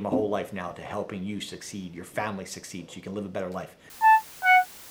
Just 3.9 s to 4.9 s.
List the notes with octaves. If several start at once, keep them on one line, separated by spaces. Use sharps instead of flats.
A5
F#5